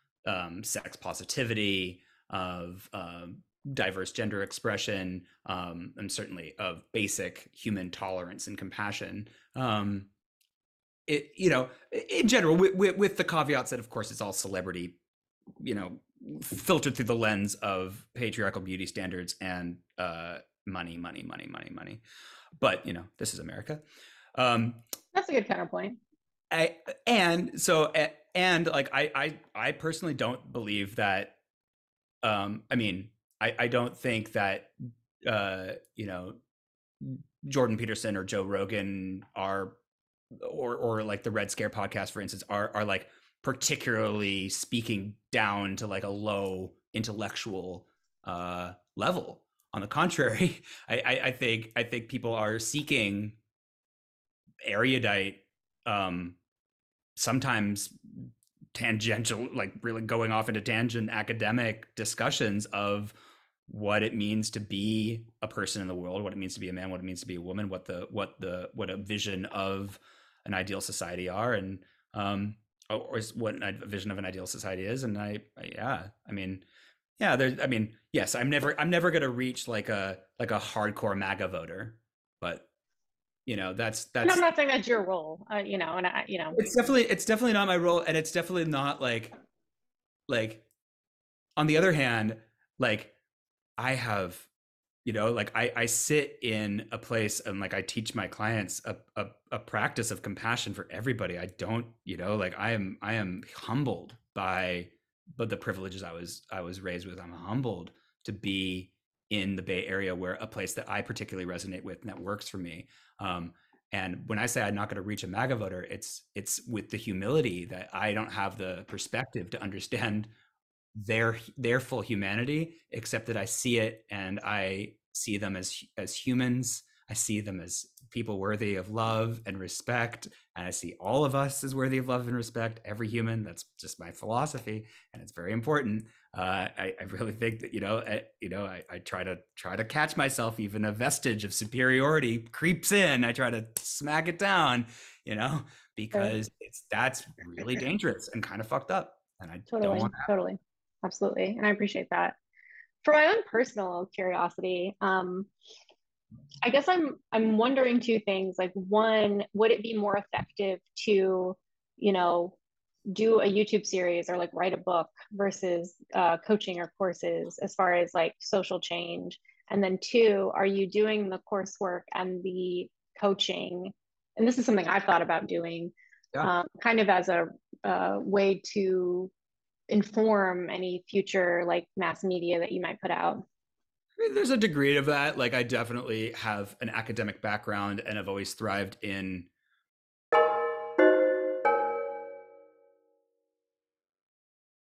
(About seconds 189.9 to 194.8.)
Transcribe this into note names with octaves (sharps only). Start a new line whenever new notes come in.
A#4 D#5 G#5 C6
D#4 F#4 C5 D#5
A#4 C#5 G#5